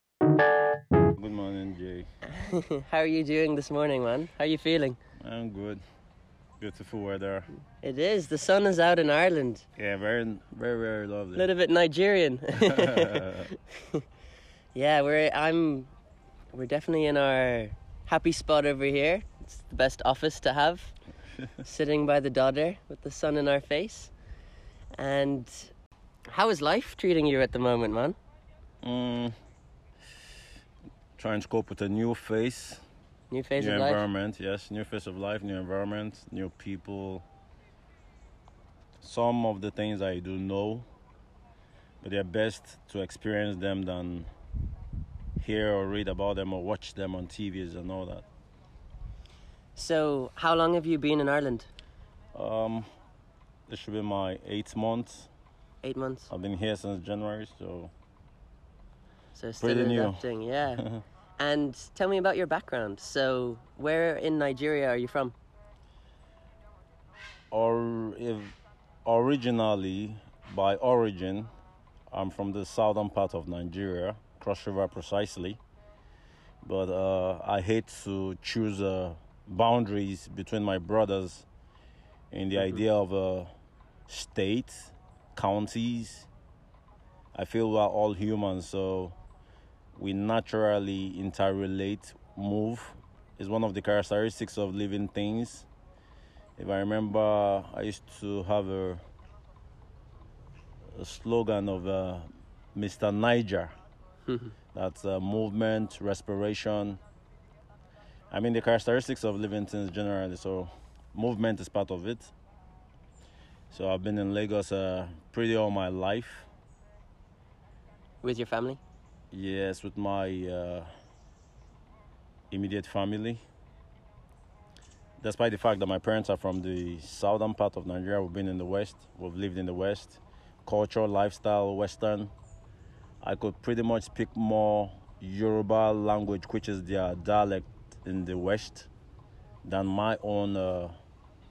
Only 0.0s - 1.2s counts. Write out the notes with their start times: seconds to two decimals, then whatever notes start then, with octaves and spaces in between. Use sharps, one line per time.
0.21 D3 D#3 D#4 F#4
0.39 A4 D5 F#5 G#5 G#6 A6
0.91 E2 G2 C#3 F3 E4 G#4